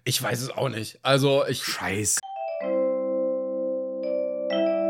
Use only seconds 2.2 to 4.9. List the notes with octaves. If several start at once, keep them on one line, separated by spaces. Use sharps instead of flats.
G5
E5
D5
G3 C4 E4 C5
D5
G3 E4 E5
D5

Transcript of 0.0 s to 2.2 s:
Ich weiß es auch nicht. Also ich Scheiße.